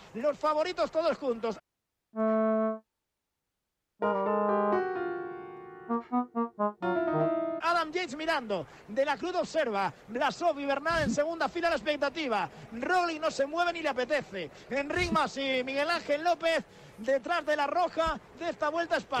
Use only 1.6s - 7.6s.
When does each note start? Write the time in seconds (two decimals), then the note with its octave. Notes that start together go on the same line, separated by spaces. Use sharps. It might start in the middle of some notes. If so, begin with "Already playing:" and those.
2.16 A3
4.02 G#3 A#4
4.14 G3
4.26 G#3 A4
4.49 G4
4.72 F#4
4.95 F4
5.89 A#3
6.12 B3
6.36 A#3
6.59 G#3
6.82 F#3 F4
6.95 E4
7.07 D#4
7.13 D#3
7.20 E4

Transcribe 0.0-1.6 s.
los favoritos todos juntos.